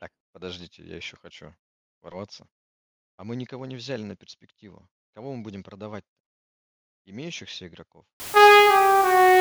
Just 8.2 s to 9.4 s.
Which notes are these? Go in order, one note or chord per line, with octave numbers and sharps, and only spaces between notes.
G#4
G4
F#4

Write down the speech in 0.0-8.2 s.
Так, подождите, я еще хочу ворваться. А мы никого не взяли на перспективу. Кого мы будем продавать? Имеющихся игроков?